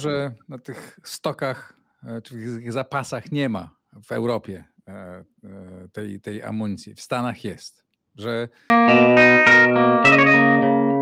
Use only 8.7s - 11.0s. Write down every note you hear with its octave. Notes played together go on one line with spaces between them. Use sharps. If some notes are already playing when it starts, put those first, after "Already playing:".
Already playing: A#3
B2
D#4
B2 A#4
A#3
C#3 E5
D#5
C#5
D#5
A#3
C#3